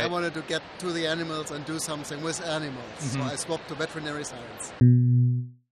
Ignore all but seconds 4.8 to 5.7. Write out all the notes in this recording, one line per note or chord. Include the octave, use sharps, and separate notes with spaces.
B2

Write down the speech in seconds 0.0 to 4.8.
I wanted to get to the animals and do something with animals. Mm-hmm. So I swapped to veterinary science.